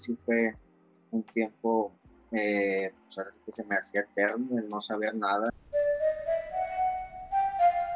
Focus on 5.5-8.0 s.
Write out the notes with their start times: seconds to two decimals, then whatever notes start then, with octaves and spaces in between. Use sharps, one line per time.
5.73 D5
6.00 D#5
6.27 E5
6.52 F#5
7.32 G5
7.59 F5